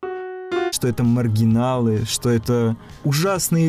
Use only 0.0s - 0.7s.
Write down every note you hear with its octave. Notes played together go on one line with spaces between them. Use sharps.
F#4
F4
F#4